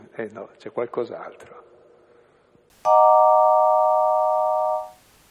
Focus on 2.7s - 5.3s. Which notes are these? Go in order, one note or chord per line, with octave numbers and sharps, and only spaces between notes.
D#5 F#5 G#5 A#5 D6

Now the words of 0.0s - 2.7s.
eh no, c'è qualcos'altro.